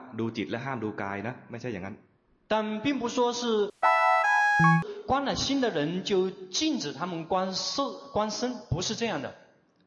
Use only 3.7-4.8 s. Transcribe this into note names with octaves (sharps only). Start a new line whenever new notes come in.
E5 F#5 A5 B5
G#5
E3 C#6